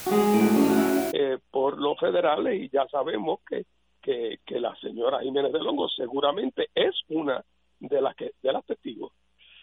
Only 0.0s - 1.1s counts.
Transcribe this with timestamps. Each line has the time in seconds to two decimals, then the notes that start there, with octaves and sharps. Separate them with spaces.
0.07 F#4
0.11 G#3 G#4
0.34 A2
0.41 F#4
0.56 C#4
0.70 F#4
0.78 E4